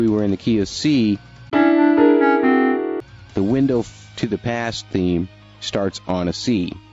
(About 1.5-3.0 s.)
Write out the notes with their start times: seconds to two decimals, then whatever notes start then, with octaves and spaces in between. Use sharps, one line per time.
1.53 C#4 D4 E4
1.76 D4
1.97 D4 G#4 A#4
2.20 C#4
2.43 C4 F#4 G#4